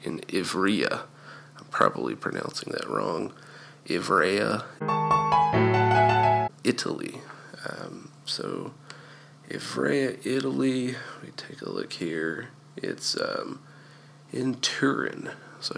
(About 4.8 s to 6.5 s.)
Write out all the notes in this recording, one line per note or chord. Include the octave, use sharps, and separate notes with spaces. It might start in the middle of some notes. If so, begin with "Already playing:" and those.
Already playing: D#3 G#3
A5 C#6
A5 C#6
G#5 B5
A2 F#3 A3
F#5 A5
F#5
E5 G#5
F#5 A5
E5 G#5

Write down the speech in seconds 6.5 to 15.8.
Italy. Um, so Ivrea, Italy. We take a look here. It's um, in Turin. So